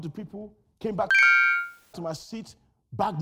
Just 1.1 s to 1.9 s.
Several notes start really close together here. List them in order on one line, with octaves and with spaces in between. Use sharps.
G6 D7 C#7 F6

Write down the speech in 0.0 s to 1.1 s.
to people, came back